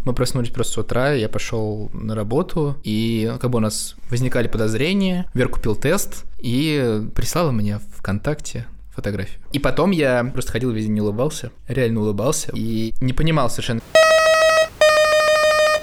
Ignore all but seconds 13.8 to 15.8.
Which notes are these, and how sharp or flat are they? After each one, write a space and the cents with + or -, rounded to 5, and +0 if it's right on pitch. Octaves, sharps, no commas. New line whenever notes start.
D#5 +45
D#5 -25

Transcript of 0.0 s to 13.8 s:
Мы проснулись просто с утра, я пошел на работу, и как бы у нас возникали подозрения. Вера купила тест и прислала мне ВКонтакте фотографию. И потом я просто ходил весь день и улыбался, реально улыбался, и не понимал совершенно,